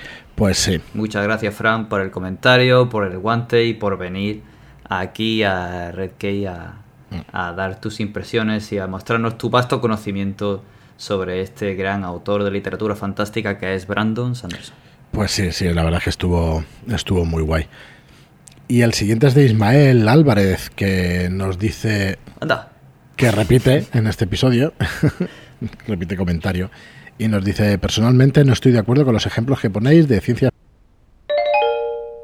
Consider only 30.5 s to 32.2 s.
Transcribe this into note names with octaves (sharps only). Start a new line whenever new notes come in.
D5
F5
D5
G#5
A#4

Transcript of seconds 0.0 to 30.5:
Pues sí. Muchas gracias, Frank, por el comentario, por el guante y por venir aquí a Red a, a dar tus impresiones y a mostrarnos tu vasto conocimiento sobre este gran autor de literatura fantástica que es Brandon Sanderson. Pues sí, sí, la verdad es que estuvo, estuvo muy guay. Y el siguiente es de Ismael Álvarez, que nos dice Anda. que repite en este episodio, repite comentario, Y nos dice, personalmente no estoy de acuerdo con los ejemplos que ponéis de ciencia